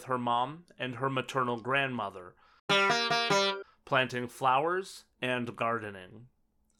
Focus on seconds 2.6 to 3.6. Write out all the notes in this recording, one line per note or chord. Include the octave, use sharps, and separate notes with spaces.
G3
A#3
A#3
G3